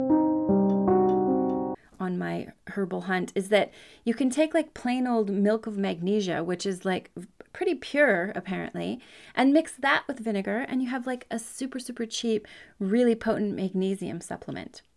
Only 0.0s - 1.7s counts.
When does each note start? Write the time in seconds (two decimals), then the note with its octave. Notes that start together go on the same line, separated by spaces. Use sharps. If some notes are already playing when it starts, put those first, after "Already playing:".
Already playing: C4
0.10 D#4
0.49 G3
0.88 F#4
1.27 C4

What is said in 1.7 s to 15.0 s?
on my herbal hunt is that you can take like plain old milk of magnesia, which is like pretty pure apparently, and mix that with vinegar, and you have like a super, super cheap, really potent magnesium supplement.